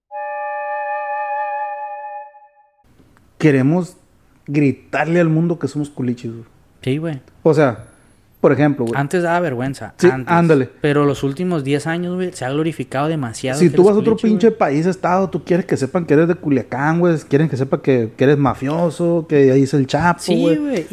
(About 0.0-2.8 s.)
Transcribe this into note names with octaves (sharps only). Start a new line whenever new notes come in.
D5 G#5